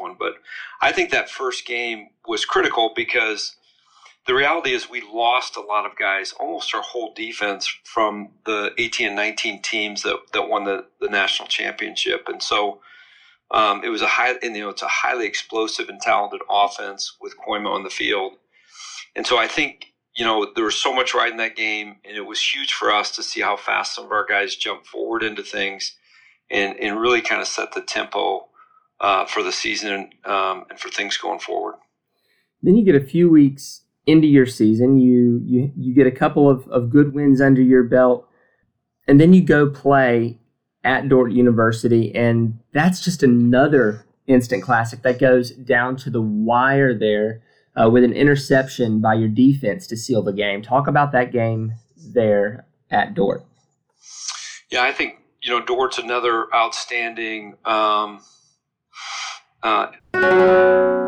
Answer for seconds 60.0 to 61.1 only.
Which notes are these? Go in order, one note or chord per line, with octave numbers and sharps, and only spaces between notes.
F#4
C#4
F#3
C#4
B3